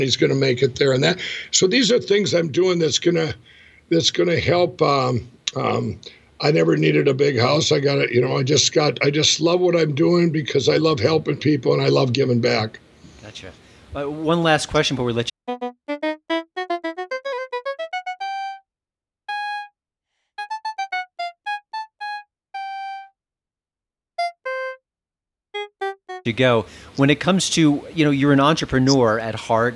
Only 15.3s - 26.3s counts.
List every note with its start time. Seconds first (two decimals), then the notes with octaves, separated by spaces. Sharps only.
15.48 B3
15.62 B3
15.89 D4
16.03 D#4
16.30 E4
16.57 F#4
16.70 F4
16.84 E4
16.98 F#4
17.11 C5
17.25 C#5
17.33 B4
17.38 C5
17.52 B4
17.66 C#5
17.79 E5
17.93 F#5
18.07 F#5
18.21 G5
19.29 G#5
20.38 G#5
20.51 A5
20.65 A5
20.78 G5
20.93 F#5
21.19 F5
21.47 G#5
21.74 A5
22.01 G#5
22.55 G5
24.19 F5
24.46 C5
25.54 G#4
25.81 G4
26.09 F#4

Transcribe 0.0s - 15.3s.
is going to make it there, and that. So these are things I'm doing that's gonna that's gonna help. Um, um, I never needed a big house. I got it. You know, I just got. I just love what I'm doing because I love helping people and I love giving back. Gotcha. Uh, one last question before we let